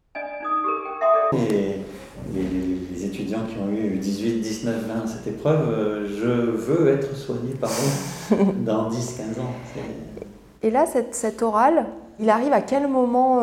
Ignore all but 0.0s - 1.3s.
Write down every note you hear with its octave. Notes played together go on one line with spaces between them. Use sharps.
D4 D5 D#5 G#5
D4 D#4 D#6
G4 G#4 A#4
G5
E5 F#5 G5 A5 C6 D#6
A4 D5 D#5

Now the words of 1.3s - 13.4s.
les, les, étudiants qui ont eu 18, 19, 20 cette épreuve, euh, je veux être soigné par eux dans 10, 15 ans. Et là, cette, cet oral, il arrive à quel moment